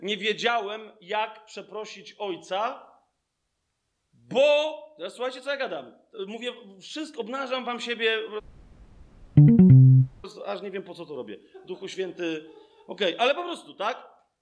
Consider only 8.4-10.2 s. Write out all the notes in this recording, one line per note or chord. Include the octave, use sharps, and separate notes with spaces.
D3
A#3
F#3
C3